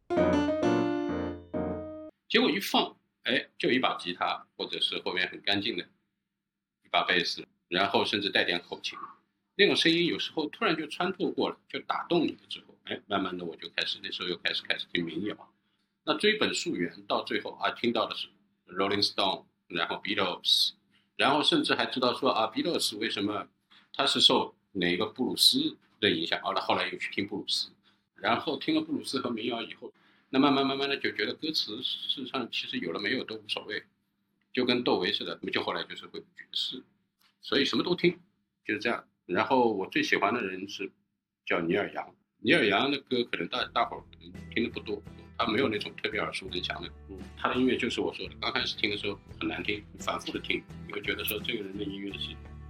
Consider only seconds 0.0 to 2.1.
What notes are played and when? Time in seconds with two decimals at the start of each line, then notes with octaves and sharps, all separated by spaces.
0.10 F4
0.16 F2 D3 F#3 B3 D#4
0.33 D4
0.48 D#4
0.62 A#2 F#3 B3 D4 F4
1.09 F2 F3 A#3
1.54 F2 D3 F#3 A#3 D#4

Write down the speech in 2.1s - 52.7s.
结果一放，哎，就一把吉他，或者是后面很干净的一把贝斯，然后甚至带点口琴，那种声音有时候突然就穿透过了，就打动你了之后，哎，慢慢的我就开始那时候又开始开始听民谣。那追本溯源，到最后啊，听到的是 Rolling Stone，然后 Beatles，然后甚至还知道说啊，Beatles 为什么 他是受哪个布鲁斯的影响？啊，那后来又去听布鲁斯，然后听了布鲁斯和民谣以后，那慢慢慢慢的就觉得歌词事实上其实有了没有都无所谓，就跟窦唯似的，那么就后来就是会爵士，所以什么都听，就是这样。然后我最喜欢的人是叫尼尔杨，尼尔杨的歌可能大大伙儿听的不多。他没有那种特别耳熟能详的，他的音乐就是我说的，刚开始听的时候很难听，反复的听，你会觉得说这个人的音乐是